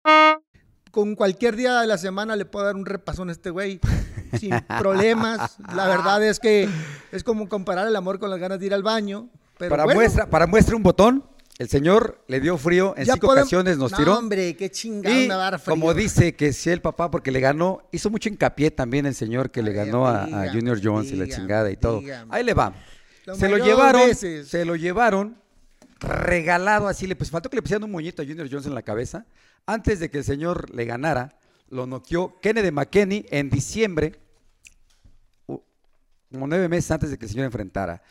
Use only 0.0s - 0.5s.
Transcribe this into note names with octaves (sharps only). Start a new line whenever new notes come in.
D#4